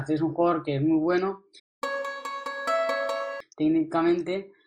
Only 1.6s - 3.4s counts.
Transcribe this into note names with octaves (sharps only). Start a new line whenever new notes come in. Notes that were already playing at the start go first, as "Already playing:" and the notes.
C#5
C#5
C#5
C#5
E5
C#5
C#5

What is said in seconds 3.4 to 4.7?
técnicamente,